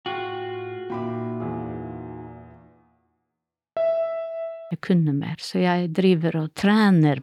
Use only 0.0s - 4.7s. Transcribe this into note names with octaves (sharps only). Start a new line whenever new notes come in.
A2 F4 F#4 G#4 G5
A#2 A#3 D#4 E5 G5 B5 D6
E2 G#4
E5